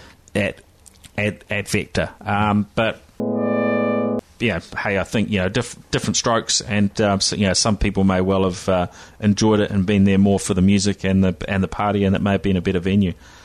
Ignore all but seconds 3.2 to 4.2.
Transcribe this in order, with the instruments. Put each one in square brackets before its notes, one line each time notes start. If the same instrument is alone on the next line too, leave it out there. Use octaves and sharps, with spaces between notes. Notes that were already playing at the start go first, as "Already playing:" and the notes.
Already playing: [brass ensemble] A2 G#3 B3
D5